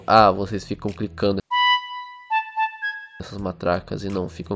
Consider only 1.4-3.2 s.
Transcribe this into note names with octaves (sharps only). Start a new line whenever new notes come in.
B5
A5
A5
G#6